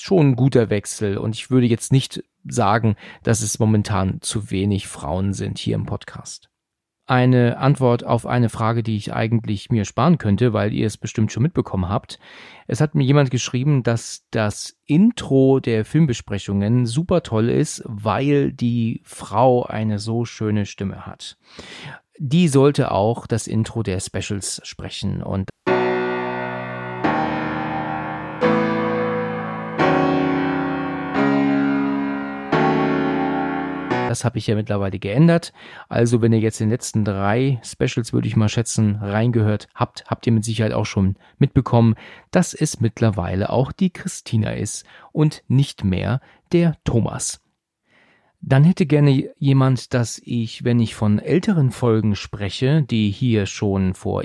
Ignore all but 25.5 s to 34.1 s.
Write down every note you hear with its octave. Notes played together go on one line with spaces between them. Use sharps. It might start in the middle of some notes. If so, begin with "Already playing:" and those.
B1 B2 F#3
E1 D#2 D#3
A1 A2 E3 B3
F#1 E2 D#3 F#3 C#4
C#2 C#3 G#3
D#2 D#3 F#3 A3 C#4
B2 F#3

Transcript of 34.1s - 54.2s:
das habe ich ja mittlerweile geändert. Also wenn ihr jetzt den letzten drei Specials, würde ich mal schätzen, reingehört habt, habt ihr mit Sicherheit auch schon mitbekommen, dass es mittlerweile auch die Christina ist und nicht mehr der Thomas. Dann hätte gerne jemand, dass ich, wenn ich von älteren Folgen spreche, die hier schon vor